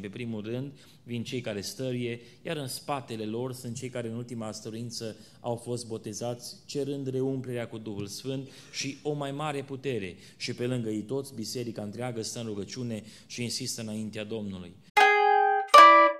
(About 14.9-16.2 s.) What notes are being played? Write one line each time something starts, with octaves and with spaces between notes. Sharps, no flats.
G#4 G5
E4 D5